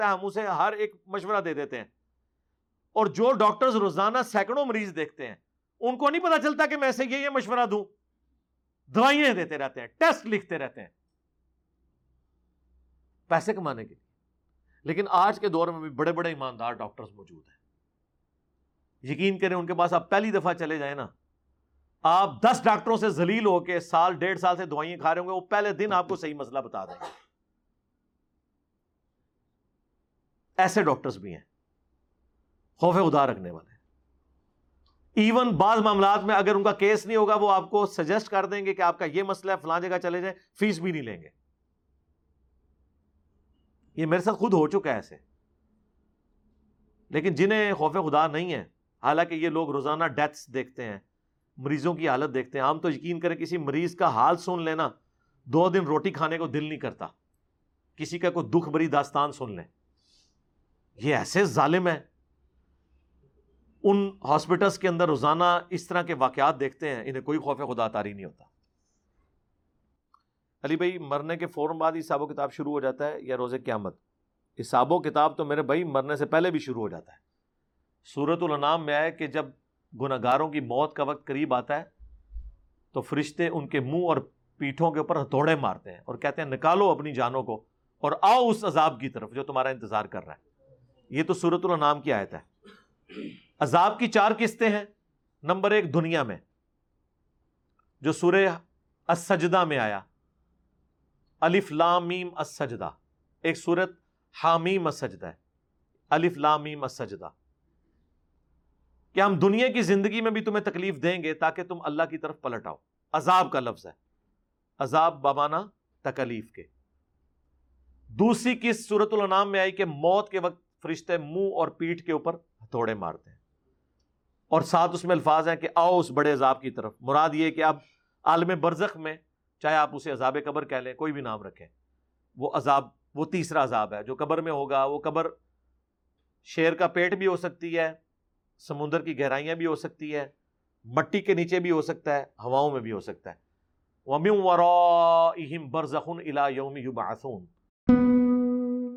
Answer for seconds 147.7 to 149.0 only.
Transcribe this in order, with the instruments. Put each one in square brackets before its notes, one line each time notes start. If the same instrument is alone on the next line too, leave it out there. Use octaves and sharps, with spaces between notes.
[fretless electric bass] B3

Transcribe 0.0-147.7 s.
ہے، ہم اسے ہر ایک مشورہ دے دیتے ہیں۔ اور جو ڈاکٹرز روزانہ سینکڑوں مریض دیکھتے ہیں، ان کو نہیں پتا چلتا کہ میں سے یہ یہ مشورہ دوں۔ دوائیاں دیتے رہتے ہیں ٹیسٹ لکھتے رہتے ہیں۔ پیسے کمانے کے لیے۔ لیکن آج کے دور میں بھی بڑے بڑے ایماندار ڈاکٹرز موجود ہیں۔ یقین کریں ان کے پاس آپ پہلی دفعہ چلے جائیں نا۔ آپ دس ڈاکٹروں سے زلیل ہو کے سال ڈیڑھ سال سے دوائیاں کھا رہے ہوں گے، وہ پہلے دن آپ کو صحیح مسئلہ بتا دیں گے۔ ایسے ڈاکٹرز بھی ہیں، خوف خدا رکھنے والے۔ ایون بعض معاملات میں اگر ان کا کیس نہیں ہوگا، وہ آپ کو سجیسٹ کر دیں گے کہ آپ کا یہ مسئلہ ہے، فلاں جگہ چلے جائیں، فیس بھی نہیں لیں گے۔ یہ میرے ساتھ خود ہو چکا ہے ایسے۔ لیکن جنہیں خوف خدا نہیں ہے، حالانکہ یہ لوگ روزانہ ڈیتھس دیکھتے ہیں، مریضوں کی حالت دیکھتے ہیں۔ ہم تو یقین کریں کسی مریض کا حال سن لینا، دو دن روٹی کھانے کو دل نہیں کرتا۔ کسی کا کوئی دکھ بری داستان سن لیں۔ یہ ایسے ظالم ہے ان ہاسپٹلس کے اندر روزانہ اس طرح کے واقعات دیکھتے ہیں، انہیں کوئی خوف خدا تاری نہیں ہوتا۔ علی بھائی، مرنے کے فوراً بعد حساب و کتاب شروع ہو جاتا ہے یا روز قیامت؟ حساب و کتاب تو میرے بھائی مرنے سے پہلے بھی شروع ہو جاتا ہے۔ صورت النام میں آئے کہ جب گناہ گاروں کی موت کا وقت قریب آتا ہے، تو فرشتے ان کے منہ اور پیٹھوں کے اوپر ہتھوڑے مارتے ہیں اور کہتے ہیں، نکالو اپنی جانوں کو اور آؤ اس عذاب کی طرف جو تمہارا انتظار کر رہا ہے۔ یہ تو صورت النام کی آیت ہے۔ عذاب کی چار قسطیں ہیں۔ نمبر ایک، دنیا میں، جو سورہ اسجدہ میں آیا۔ الف لامیم اسجدہ ایک سورت حامیم اسجدہ ہے۔ الف لامیم اسجدہ کہ ہم دنیا کی زندگی میں بھی تمہیں تکلیف دیں گے تاکہ تم اللہ کی طرف پلٹ آؤ۔ عذاب کا لفظ ہے۔ عذاب بابانا تکلیف کے۔ دوسری کس صورت النام میں آئی کہ موت کے وقت فرشتے منہ اور پیٹھ کے اوپر ہتھوڑے مارتے ہیں۔ اور ساتھ اس میں الفاظ ہیں کہ آؤ اس بڑے عذاب کی طرف۔ مراد یہ کہ اب عالم برزخ میں چاہے آپ اسے عذاب قبر کہہ لیں، کوئی بھی نام رکھیں۔ وہ عذاب، وہ تیسرا عذاب ہے، جو قبر میں ہوگا، وہ قبر شیر کا پیٹ بھی ہو سکتی ہے، سمندر کی گہرائیاں بھی ہو سکتی ہے، مٹی کے نیچے بھی ہو سکتا ہے، ہواؤں میں بھی ہو سکتا ہے۔ برزخن الا یوم یوباسون